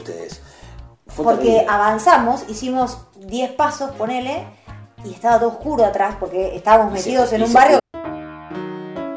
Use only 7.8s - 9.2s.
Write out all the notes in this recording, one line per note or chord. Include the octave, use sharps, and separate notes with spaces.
E4
D#2 D#4
D#3 F#3
C#4 E4